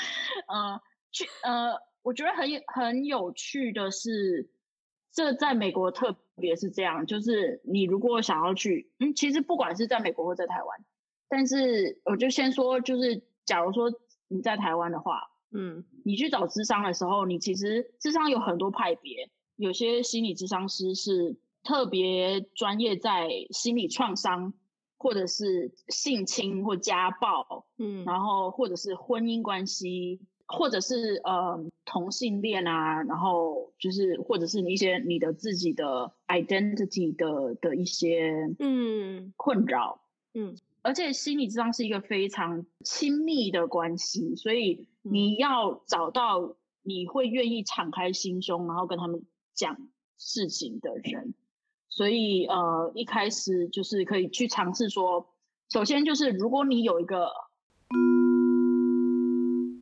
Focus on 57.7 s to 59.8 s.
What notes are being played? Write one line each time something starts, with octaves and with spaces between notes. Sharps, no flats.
B3 F4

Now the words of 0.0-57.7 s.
呃去呃我觉得很很有趣的是，这在美国特别是这样，就是你如果想要去嗯，其实不管是在美国或在台湾，但是我就先说就是假如说。你在台湾的话，嗯，你去找智商的时候，你其实智商有很多派别，有些心理咨商师是特别专业在心理创伤 或者是性侵或家暴，嗯，然后或者是婚姻关系，或者是呃同性恋啊，然后就是或者是一些你的自己的 identity 的的一些嗯。困扰，嗯，而且心理咨商是一个非常亲密的关系，所以你要找到你会愿意敞开心胸，然后跟他们讲事情的人。所以，呃，一开始就是可以去尝试说，首先就是如果你有一个，